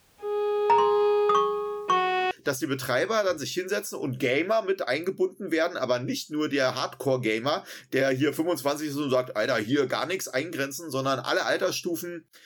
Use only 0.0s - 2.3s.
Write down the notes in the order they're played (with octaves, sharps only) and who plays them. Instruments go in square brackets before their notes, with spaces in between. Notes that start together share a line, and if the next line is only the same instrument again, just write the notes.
[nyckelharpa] G#4
[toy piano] A#5
C6
D#6
C#6
[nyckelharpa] F#4 [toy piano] C#6